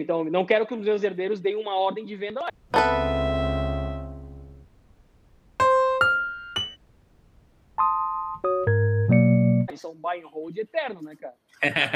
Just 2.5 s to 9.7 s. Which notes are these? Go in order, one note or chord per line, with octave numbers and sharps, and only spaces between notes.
C#2 B3 C4 A4 B4 E5
C5
F6
F#7
A5 C6 D#6
F#4 C#5 D#6
G#2 A#4 G#6
B2 F#3 A#3 D5 C#7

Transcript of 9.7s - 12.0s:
Eles são buy and hold eterno, né, cara?